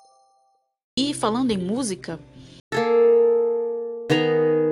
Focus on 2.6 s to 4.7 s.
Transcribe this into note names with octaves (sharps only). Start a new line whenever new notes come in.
A#3 G#4 A4
D#3 B3 G#4 A#5